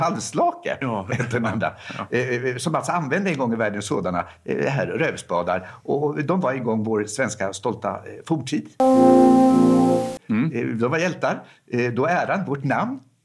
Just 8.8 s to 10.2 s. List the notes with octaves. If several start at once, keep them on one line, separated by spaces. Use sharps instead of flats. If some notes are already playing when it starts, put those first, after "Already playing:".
Already playing: C4
A#1 A#2 F3
A#1 A#2 F3